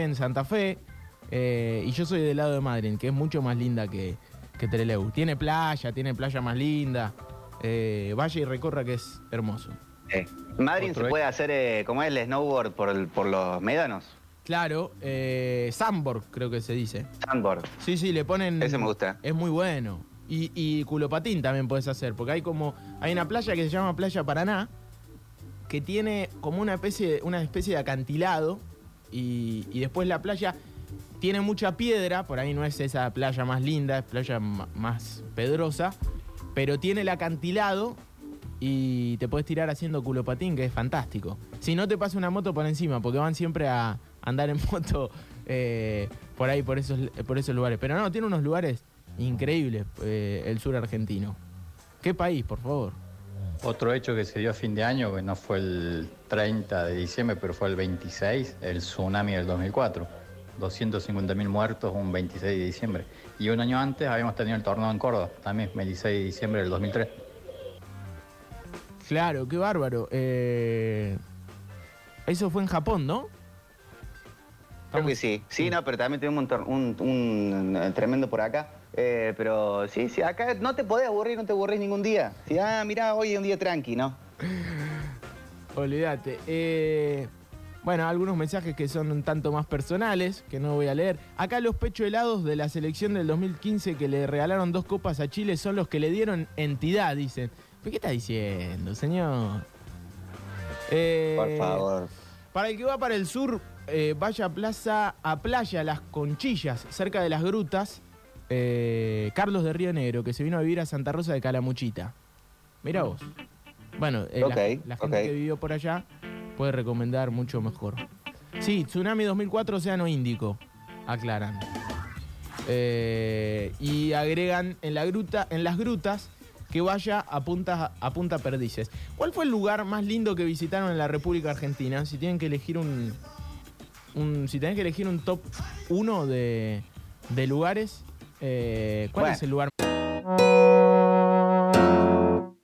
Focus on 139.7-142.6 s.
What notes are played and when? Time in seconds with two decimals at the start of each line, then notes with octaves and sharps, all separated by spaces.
139.79 E2 D#4
140.21 F#3
140.38 B4
141.73 F2 A3 D#4